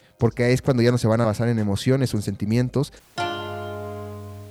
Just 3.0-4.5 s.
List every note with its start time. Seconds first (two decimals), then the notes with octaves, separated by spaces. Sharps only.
3.18 G2 G#3 D4 F4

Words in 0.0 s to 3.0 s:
porque ahí es cuando ya no se van a basar en emociones o en sentimientos,